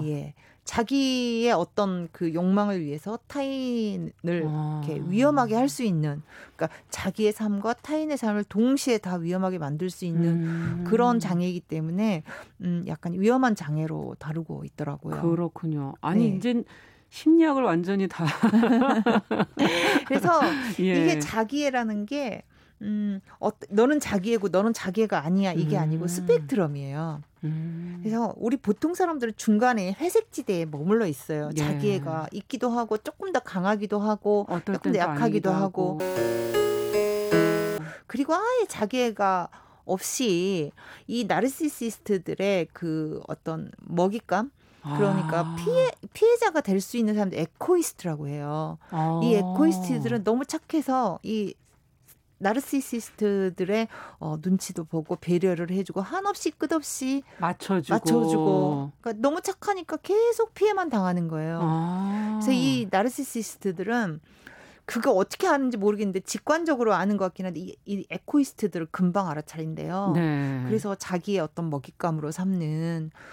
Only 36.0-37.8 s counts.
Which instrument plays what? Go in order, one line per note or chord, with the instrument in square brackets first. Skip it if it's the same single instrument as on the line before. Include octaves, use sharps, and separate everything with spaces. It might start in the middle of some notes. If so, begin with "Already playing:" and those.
Already playing: [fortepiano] F#3 [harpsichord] C#4
[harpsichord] A#2
G#4
G#3
[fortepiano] E3 [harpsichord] G#3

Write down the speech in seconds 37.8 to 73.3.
하고 그리고 아예 자기애가 없이 이 나르시시스트들의 그 어떤 먹잇감 그러니까 아. 피해 피해자가 될 수 있는 사람들 echoist라고 해요. 아. 이 echoist들은 너무 착해서 이 나르시시스트들의 어, 눈치도 보고 배려를 해주고 한없이 끝없이 맞춰주고 맞춰주고 그러니까 너무 착하니까 계속 피해만 당하는 거예요. 아. 그래서 이 나르시시스트들은 그거 어떻게 아는지 모르겠는데 직관적으로 아는 것 같긴 한데 이, 이 에코이스트들을 금방 알아차린대요. 네. 그래서 자기의 어떤 먹잇감으로 삼는